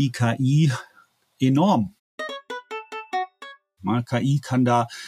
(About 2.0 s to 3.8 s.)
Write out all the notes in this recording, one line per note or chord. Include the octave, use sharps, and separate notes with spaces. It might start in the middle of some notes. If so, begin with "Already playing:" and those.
D#5
C#5
B4
A4
A4
F#4
C#5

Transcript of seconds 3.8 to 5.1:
Ja, KI kann da,